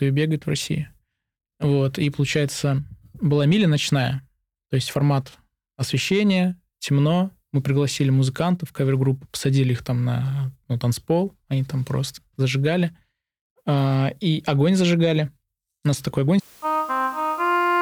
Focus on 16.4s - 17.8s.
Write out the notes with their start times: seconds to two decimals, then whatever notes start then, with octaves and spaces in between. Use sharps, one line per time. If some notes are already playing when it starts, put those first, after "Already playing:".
16.64 D#4
16.90 C4
17.15 D#4
17.40 F4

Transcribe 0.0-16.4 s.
ее бегает в России. Вот, и получается, была миля ночная, то есть формат освещения, темно, мы пригласили музыкантов, кавер-группу, посадили их там на ну, танцпол, они там просто зажигали, А, и огонь зажигали. У нас такой огонь